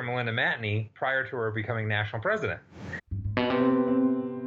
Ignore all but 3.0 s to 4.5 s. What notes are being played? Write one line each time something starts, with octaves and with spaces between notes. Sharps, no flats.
G2
G#2
B2
C3 B3
C4
B3
C4